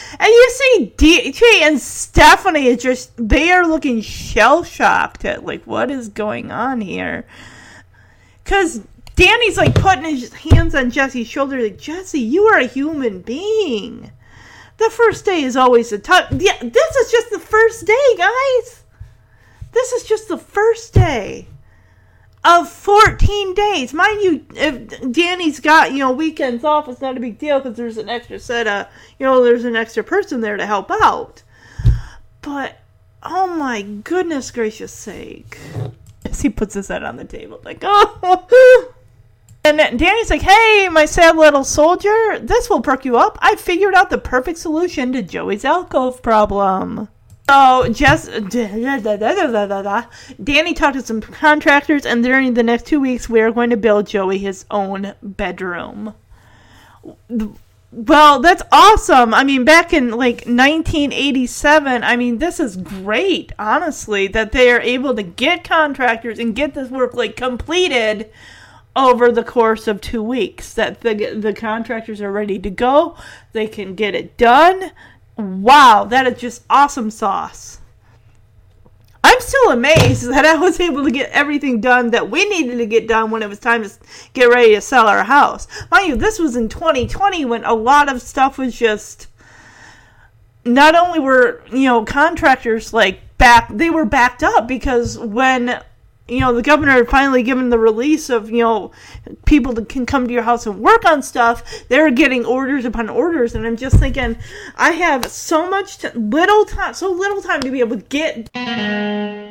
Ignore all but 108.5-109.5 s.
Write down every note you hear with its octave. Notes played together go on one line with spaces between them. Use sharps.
B3
A#3
G#3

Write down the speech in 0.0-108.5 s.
and you see DJ and Stephanie is just they are looking shell shocked at like what is going on here, because Danny's like putting his hands on Jesse's shoulder, like Jesse, you are a human being. The first day is always a tough. Yeah, this is just the first day, guys. This is just the first day. Of 14 days. Mind you, if Danny's got, you know, weekends off, it's not a big deal because there's an extra set of, you know, there's an extra person there to help out. But, oh my goodness gracious sake. As he puts his head on the table, like, oh. And Danny's like, hey, my sad little soldier, this will perk you up. I figured out the perfect solution to Joey's alcove problem. So, Jess, Danny talked to some contractors, and during the next two weeks, we are going to build Joey his own bedroom. Well, that's awesome. I mean, back in like 1987, I mean, this is great, honestly, that they are able to get contractors and get this work like completed over the course of two weeks. That the the contractors are ready to go, they can get it done. Wow, that is just awesome sauce. I'm still amazed that I was able to get everything done that we needed to get done when it was time to get ready to sell our house. Mind you, this was in 2020 when a lot of stuff was just. Not only were, you know, contractors like back, they were backed up because when you know, the governor finally given the release of, you know, people that can come to your house and work on stuff, they're getting orders upon orders. And I'm just thinking, I have so much, t- little time, so little time to be able to get